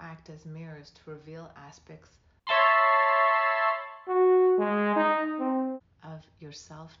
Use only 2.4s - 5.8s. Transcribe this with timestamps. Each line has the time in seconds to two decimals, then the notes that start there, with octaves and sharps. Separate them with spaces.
2.47 C#5 E5 A5 B5 C6
4.08 F#4
4.58 G#3
4.96 D#4
5.40 C4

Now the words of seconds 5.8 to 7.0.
of yourself